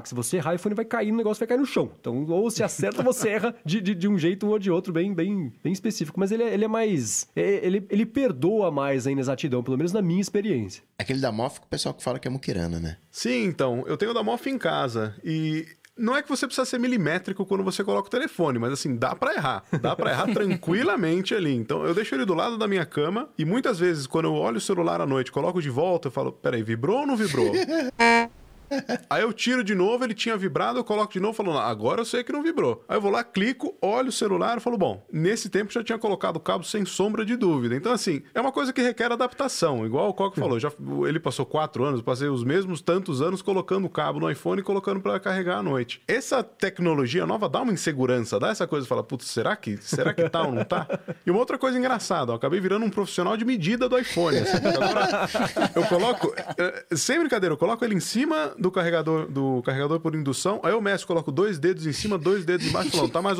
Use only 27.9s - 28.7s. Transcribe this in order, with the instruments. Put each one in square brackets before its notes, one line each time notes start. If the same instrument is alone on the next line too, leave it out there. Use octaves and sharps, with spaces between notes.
[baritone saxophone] A#3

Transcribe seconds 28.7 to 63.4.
Aí eu tiro de novo, ele tinha vibrado, eu coloco de novo, falo, "Não, agora eu sei que não vibrou. Aí eu vou lá, clico, olho o celular e falo, bom, nesse tempo já tinha colocado o cabo sem sombra de dúvida. Então, assim, é uma coisa que requer adaptação. Igual o Coco falou, já, ele passou quatro anos, passei os mesmos tantos anos colocando o cabo no iPhone e colocando pra carregar à noite. Essa tecnologia nova dá uma insegurança, dá essa coisa, fala, putz, será que, será que tá ou não tá? E uma outra coisa engraçada, eu acabei virando um profissional de medida do iPhone. assim, porque agora eu coloco, eh, sem brincadeira, eu coloco ele em cima do carregador, do carregador por indução, aí eu meço, coloco dois dedos em cima, dois dedos embaixo, falando, tá mais